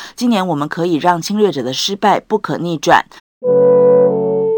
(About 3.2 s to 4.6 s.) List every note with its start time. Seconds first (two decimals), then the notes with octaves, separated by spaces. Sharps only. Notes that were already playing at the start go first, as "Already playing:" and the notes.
3.44 C#3 F#3 A3 B4
4.09 A4